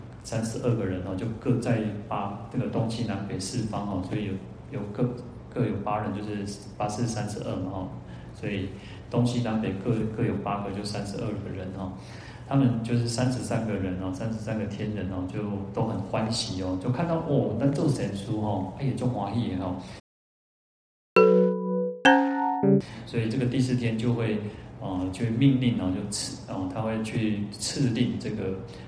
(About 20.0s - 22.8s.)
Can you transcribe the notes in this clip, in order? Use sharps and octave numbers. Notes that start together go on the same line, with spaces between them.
F#3 A4 B4
C#4 C5 F#5 A5 A#5
C#3 G3